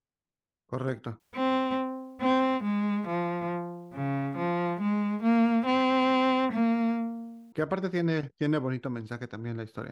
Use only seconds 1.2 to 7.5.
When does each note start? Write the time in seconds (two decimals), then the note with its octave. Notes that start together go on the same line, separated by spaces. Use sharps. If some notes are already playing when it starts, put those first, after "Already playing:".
1.35 C4
2.21 C4
2.64 G#3
3.07 F3
3.94 C#3
4.36 F3
4.81 G#3
5.23 A#3
5.66 C4
6.53 A#3